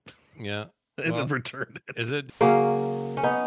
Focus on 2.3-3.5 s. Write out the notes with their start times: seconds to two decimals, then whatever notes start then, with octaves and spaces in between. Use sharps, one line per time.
2.41 C#3 F#3 A#3 C#4
3.17 C#4
3.23 B3 D#4